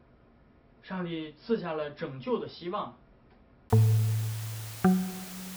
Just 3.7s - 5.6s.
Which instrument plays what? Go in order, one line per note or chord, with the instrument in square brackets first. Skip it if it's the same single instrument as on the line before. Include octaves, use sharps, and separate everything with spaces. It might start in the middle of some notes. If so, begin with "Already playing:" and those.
[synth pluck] A2
F#3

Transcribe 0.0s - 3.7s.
上帝赐下了拯救的希望，